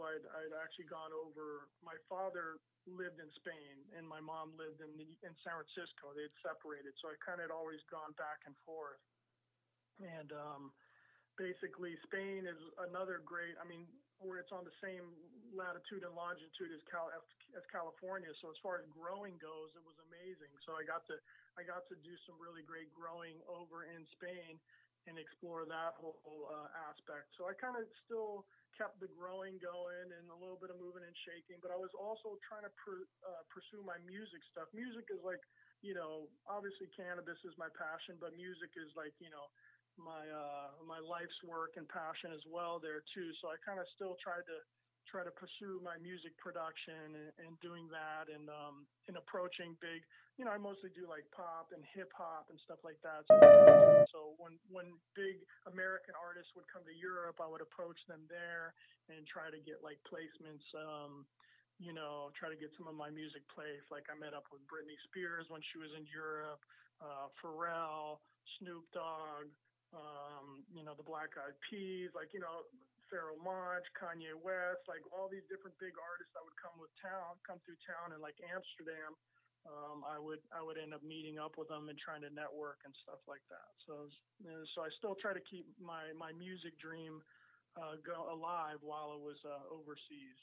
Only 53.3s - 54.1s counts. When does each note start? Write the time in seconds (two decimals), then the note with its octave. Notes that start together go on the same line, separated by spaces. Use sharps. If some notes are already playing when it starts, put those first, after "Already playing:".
Already playing: D#5
53.42 D5
53.67 D5